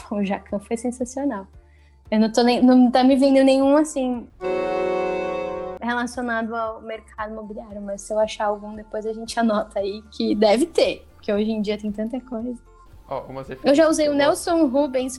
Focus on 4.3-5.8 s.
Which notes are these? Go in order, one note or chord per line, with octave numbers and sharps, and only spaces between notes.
E2 F#3 F#4 C5